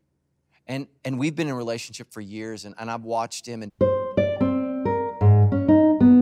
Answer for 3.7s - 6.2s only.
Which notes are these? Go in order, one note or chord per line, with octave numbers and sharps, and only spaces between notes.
C5
D5
C4
A#4
G#2
C#4
D#4
B3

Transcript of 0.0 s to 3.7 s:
And, and we've been in a relationship for years, and, and I've watched him and